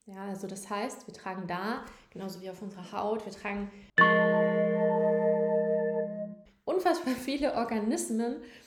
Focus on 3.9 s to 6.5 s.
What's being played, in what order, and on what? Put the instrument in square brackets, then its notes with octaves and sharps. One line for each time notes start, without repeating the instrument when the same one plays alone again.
[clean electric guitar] F3 G#3 [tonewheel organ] A#4 A5 [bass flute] D#5 [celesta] C#6 A6